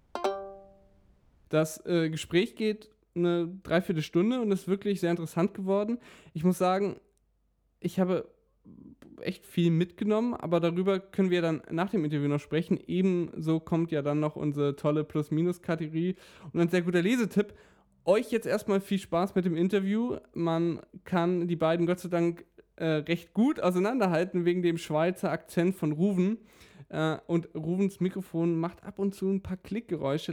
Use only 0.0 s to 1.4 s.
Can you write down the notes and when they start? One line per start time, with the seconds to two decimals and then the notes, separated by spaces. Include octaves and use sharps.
0.15 F4
0.24 G3 G4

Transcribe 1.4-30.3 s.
Das äh, Gespräch geht eine Dreiviertelstunde und ist wirklich sehr interessant geworden. Ich muss sagen, ich habe echt viel mitgenommen, aber darüber können wir dann nach dem Interview noch sprechen. Ebenso kommt ja dann noch unsere tolle Plus-Minus-Kategorie und ein sehr guter Lesetipp. Euch jetzt erstmal viel Spaß mit dem Interview. Man kann die beiden Gott sei Dank äh, recht gut auseinanderhalten wegen dem Schweizer Akzent von Ruven. Äh, und Ruvens Mikrofon macht ab und zu ein paar Klickgeräusche.